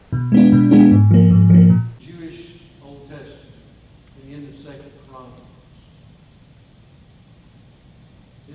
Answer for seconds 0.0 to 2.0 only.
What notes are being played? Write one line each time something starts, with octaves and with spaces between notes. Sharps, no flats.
B2
G#3 B3 D4
B2
G#3 B3 D4
G#2
F3 A#3
G#2
F3 A#3
A#2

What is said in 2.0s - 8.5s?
Jewish Old Testament, in the end of Second Chronicles. It